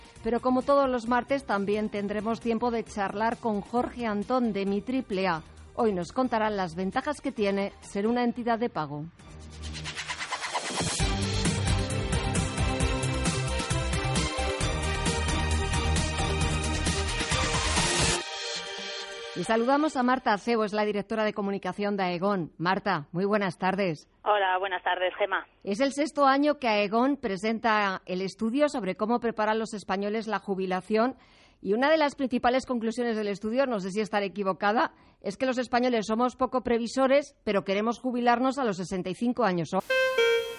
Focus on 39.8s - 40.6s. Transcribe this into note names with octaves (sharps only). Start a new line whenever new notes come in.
C5
A#4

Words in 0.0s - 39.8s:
Pero como todos los martes, también tendremos tiempo de charlar con Jorge Antón de Mi Triple A. Hoy nos contarán las ventajas que tiene ser una entidad de pago. Y saludamos a Marta Acebo, es la directora de comunicación de Aegon. Marta, muy buenas tardes. Hola, buenas tardes, Gema. Es el sexto año que Aegon presenta el estudio sobre cómo preparan los españoles la jubilación y una de las principales conclusiones del estudio, no sé si estaré equivocada, es que los españoles somos poco previsores, pero queremos jubilarnos a los 65 años o